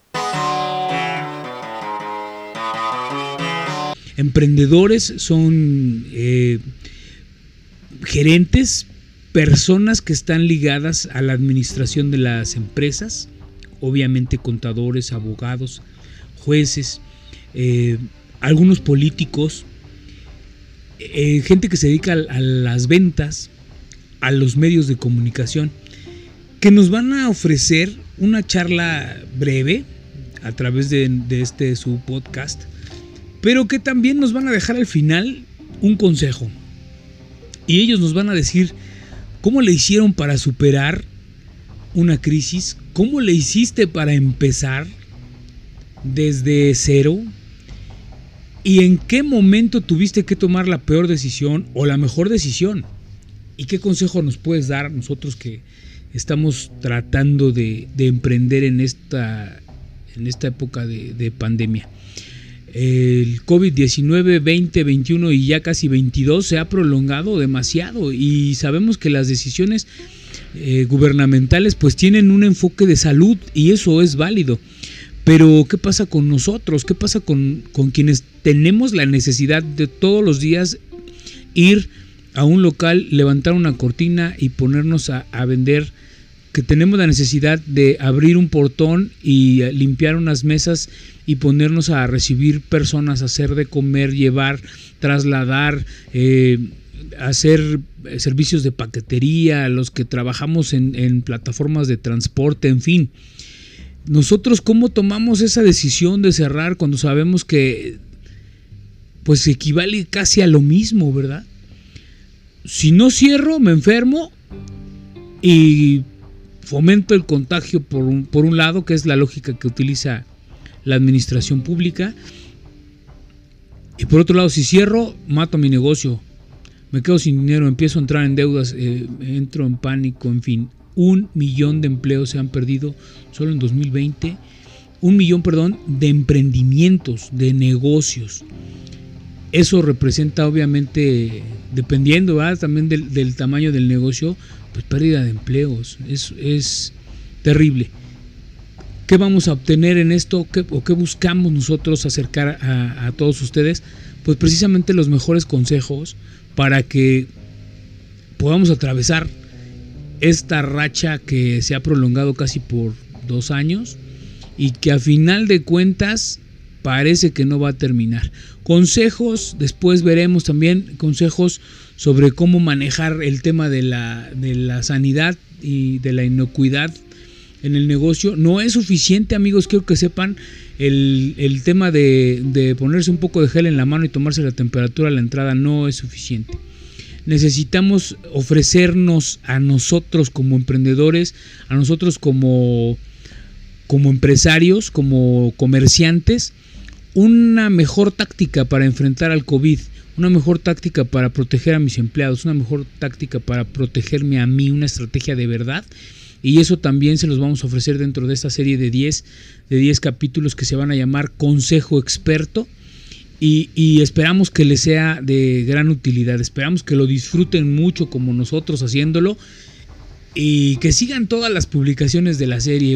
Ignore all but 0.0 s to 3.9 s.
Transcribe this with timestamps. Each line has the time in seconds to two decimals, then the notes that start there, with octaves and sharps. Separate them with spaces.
0.14 G#3 B3
0.33 D3 F#3
0.88 C#3 E3
1.16 D3
1.44 B2
1.62 A2
1.81 G#2
2.00 G#2
2.55 A2
2.74 A2
2.92 B2
3.10 C#3
3.38 C#3 E3
3.66 D3 F#3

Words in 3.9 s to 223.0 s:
emprendedores? ¿Son eh, gerentes? Personas que están ligadas a la administración de las empresas, obviamente contadores, abogados, jueces, eh, algunos políticos, eh, gente que se dedica a, las ventas, a los medios de comunicación, que nos van a ofrecer una charla breve a través de, de este su podcast, pero que también nos van a dejar al final un consejo. Y ellos nos van a decir ¿Cómo le hicieron para superar una crisis? ¿Cómo le hiciste para empezar desde cero? ¿Y en qué momento tuviste que tomar la peor decisión o la mejor decisión? ¿Y qué consejo nos puedes dar nosotros que estamos tratando de, emprender en esta, en esta época de pandemia? El COVID-19 2021 y ya casi 22 se ha prolongado demasiado y sabemos que las decisiones eh, gubernamentales pues tienen un enfoque de salud y eso es válido. Pero ¿qué pasa con nosotros? ¿Qué pasa con, con quienes tenemos la necesidad de todos los días ir a un local, levantar una cortina y ponernos a vender que tenemos la necesidad de abrir un portón y limpiar unas mesas y ponernos a recibir personas, hacer de comer, llevar, trasladar, eh, hacer servicios de paquetería, los que trabajamos en, en, plataformas de transporte, en fin. Nosotros cómo tomamos esa decisión de cerrar cuando sabemos que pues equivale casi a lo mismo, ¿verdad? Si no cierro, me enfermo y fomento el contagio por un, por un lado, que es la lógica que utiliza la administración pública. Y por otro lado, si cierro, mato mi negocio. Me quedo sin dinero, empiezo a entrar en deudas, eh, entro en pánico, en fin. Un millón de empleos se han perdido solo en 2020. Un millón, perdón, de emprendimientos, de negocios. Eso representa obviamente, dependiendo también del, del tamaño del negocio, pues pérdida de empleos, es, es terrible. ¿Qué vamos a obtener en esto ¿Qué, o qué buscamos nosotros acercar a todos ustedes? Pues precisamente los mejores consejos para que podamos atravesar esta racha que se ha prolongado casi por dos años y que a final de cuentas parece que no va a terminar. Consejos, después veremos también consejos sobre cómo manejar el tema de la, de la sanidad y de la inocuidad en el negocio. No es suficiente, amigos, quiero que sepan el, el tema de, de, ponerse un poco de gel en la mano y tomarse la temperatura a la entrada no es suficiente. Necesitamos ofrecernos a nosotros como emprendedores, a nosotros como, como empresarios, como comerciantes, una mejor táctica para enfrentar al COVID una mejor táctica para proteger a mis empleados, una mejor táctica para protegerme a mí, una estrategia de verdad. Y eso también se los vamos a ofrecer dentro de esta serie de 10, de 10 capítulos que se van a llamar Consejo Experto. Y, y, esperamos que les sea de gran utilidad, esperamos que lo disfruten mucho como nosotros haciéndolo y que sigan todas las publicaciones de la serie.